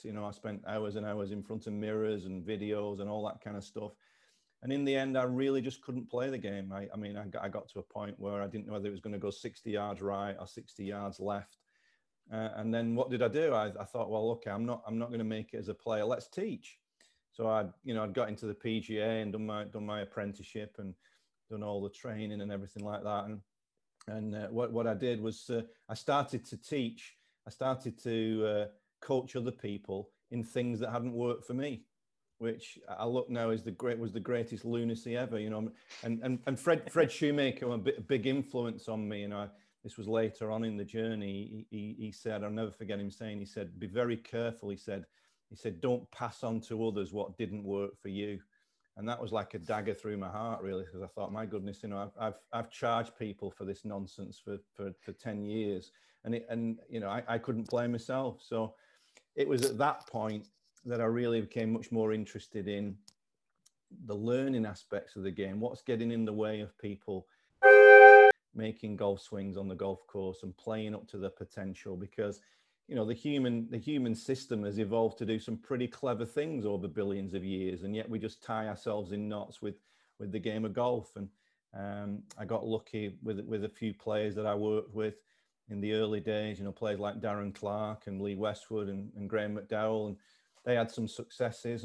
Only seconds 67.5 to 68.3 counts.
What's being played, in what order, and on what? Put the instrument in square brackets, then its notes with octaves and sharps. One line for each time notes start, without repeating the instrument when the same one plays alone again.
[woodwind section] G#4 C5 G5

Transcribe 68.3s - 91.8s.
making golf swings on the golf course and playing up to their potential because you know the human the human system has evolved to do some pretty clever things over billions of years and yet we just tie ourselves in knots with with the game of golf. And um, I got lucky with with a few players that I worked with in the early days you know players like Darren Clarke and Lee Westwood and, and Graham McDowell and they had some successes.